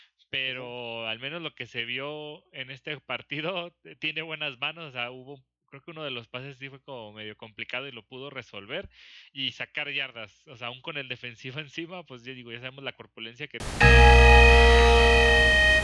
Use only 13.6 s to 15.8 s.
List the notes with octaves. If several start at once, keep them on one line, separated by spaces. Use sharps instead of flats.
B1 A#3 D#5 E5 G#5